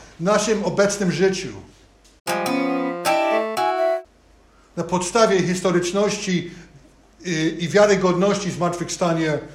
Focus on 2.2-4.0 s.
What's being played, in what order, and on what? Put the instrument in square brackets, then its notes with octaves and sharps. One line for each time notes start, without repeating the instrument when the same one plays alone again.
[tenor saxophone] F3 [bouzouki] G3 G#3
[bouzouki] B3 [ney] C#4
[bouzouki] D4 E4 G4 [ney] D#5
[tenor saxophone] A3
[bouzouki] E4 [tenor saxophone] F#4 [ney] G#5
[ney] E5